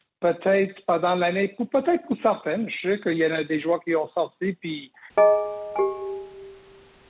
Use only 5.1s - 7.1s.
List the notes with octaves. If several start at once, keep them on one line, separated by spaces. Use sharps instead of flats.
G#4 D#5 G#5 A#5
G4 G#5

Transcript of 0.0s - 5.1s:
Peut-être pendant l'année, ou peut-être pour certaines. Je sais qu'il y en a des joueurs qui ont sorti puis